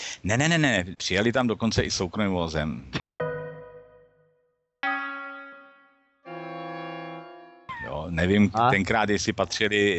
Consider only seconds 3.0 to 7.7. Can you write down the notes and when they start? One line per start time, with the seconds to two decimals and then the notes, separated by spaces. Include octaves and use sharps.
3.20 G#1 B4 D#5
4.83 C#4 G5 D#6
6.26 E3 C4 F4 C#5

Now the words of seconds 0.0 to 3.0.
Ne, ne, ne, ne. Přijeli tam dokonce i soukromým vozem.